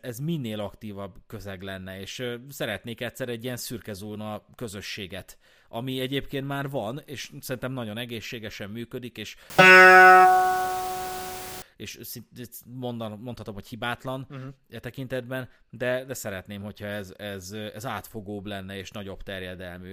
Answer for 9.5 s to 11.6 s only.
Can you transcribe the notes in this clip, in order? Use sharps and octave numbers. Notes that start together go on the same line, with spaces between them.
F#3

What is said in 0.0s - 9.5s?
ez minél aktívabb közeg lenne, és szeretnék egyszer egy ilyen szürke zóna közösséget, ami egyébként már van, és szerintem nagyon egészségesen működik, és,